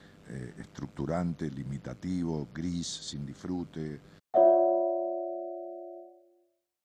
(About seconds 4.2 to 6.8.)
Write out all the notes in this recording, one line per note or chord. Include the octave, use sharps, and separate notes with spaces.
F4 C#5 D5 E5 F#5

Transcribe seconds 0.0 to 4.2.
eh, estructurante, limitativo, gris, sin disfrute,